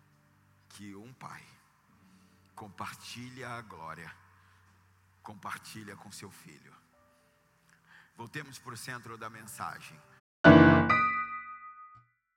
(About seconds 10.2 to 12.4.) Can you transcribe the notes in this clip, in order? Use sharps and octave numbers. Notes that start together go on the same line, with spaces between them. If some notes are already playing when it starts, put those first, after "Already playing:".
F#1 D#3 E3 D4 E4 F#6
D#6 B6 D7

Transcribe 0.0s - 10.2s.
que um pai compartilha a glória, compartilha com seu filho. Voltemos para o centro da mensagem.